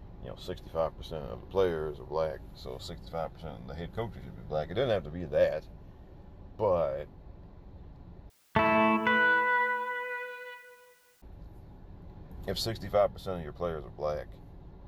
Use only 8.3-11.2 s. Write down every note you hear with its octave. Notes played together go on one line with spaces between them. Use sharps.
A3 E4
B4